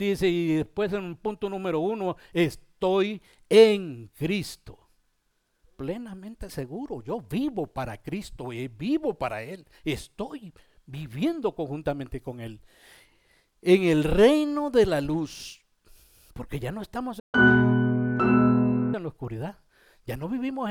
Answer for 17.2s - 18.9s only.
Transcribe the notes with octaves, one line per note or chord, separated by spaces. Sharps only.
B2 G#3 B3 F#6
B2 G#3 B3 E6